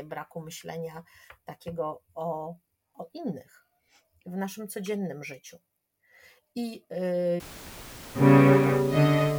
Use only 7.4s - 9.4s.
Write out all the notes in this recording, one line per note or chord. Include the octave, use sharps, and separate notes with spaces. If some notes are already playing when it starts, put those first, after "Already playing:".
C#3 G3 B3
D3 D#5